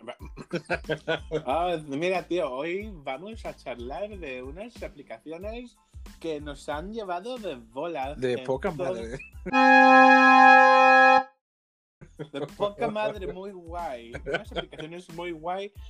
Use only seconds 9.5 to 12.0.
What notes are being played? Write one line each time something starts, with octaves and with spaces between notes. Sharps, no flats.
C4 G#5